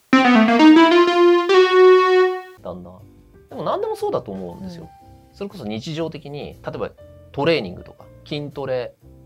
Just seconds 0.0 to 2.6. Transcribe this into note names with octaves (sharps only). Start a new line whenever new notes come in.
C4
B3
A3
A#3
D#4
E4
F4
F4
G4
F#4